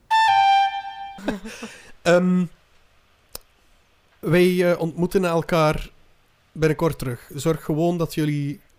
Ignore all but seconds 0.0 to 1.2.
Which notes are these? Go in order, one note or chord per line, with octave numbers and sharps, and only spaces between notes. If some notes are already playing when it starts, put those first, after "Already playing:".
A5
G5